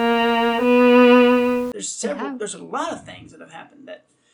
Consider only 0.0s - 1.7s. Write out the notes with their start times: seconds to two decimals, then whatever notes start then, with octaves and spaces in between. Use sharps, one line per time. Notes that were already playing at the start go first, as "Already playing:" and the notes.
Already playing: A#3
0.62 B3